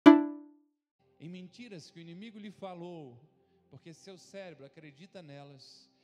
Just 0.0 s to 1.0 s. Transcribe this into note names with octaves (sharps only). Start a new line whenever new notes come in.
D4 E4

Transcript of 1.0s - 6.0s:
em mentiras que o inimigo lhe falou, porque seu cérebro acredita nelas